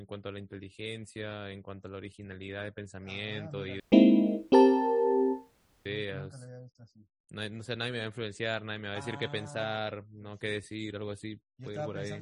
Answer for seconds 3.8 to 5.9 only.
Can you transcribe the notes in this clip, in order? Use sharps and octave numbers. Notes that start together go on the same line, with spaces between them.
G#3 A#3 C4 D#4 E4
C4 G4 A#4 A5